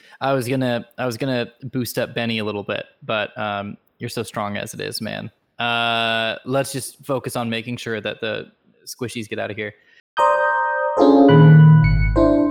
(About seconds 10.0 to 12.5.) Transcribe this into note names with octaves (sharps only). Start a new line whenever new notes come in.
C5 D5 A#5 D#6 G6
C#4 D4 F4 G#4 A4 C5
A#2 D#3 B5 F#6
G#1 C#7
D4 E4 C5